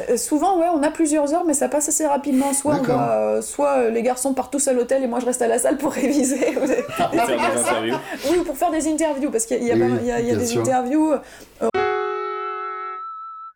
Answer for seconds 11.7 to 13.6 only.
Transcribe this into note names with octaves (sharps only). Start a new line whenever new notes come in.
F#4 G#4 E6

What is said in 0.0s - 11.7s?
souvent, ouais, on a plusieurs heures, mais ça passe assez rapidement. Soit, soit les garçons partent tous à l'hôtel et moi je reste à la salle pour réviser. oui, pour faire des interviews, parce qu'il y a, des interviews.